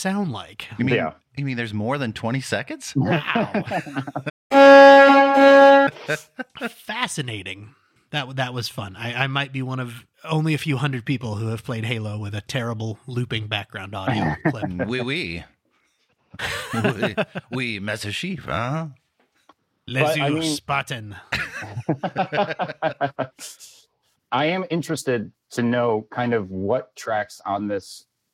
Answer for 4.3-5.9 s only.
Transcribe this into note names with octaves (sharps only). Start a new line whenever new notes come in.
C#4
C#4